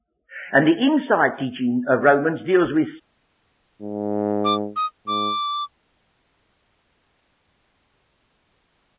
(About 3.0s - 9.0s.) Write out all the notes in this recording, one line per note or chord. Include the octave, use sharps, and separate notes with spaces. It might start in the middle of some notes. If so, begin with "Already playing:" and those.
G#2
D6
D#6
G#2 D6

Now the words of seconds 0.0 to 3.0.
And the inside teaching of Romans deals with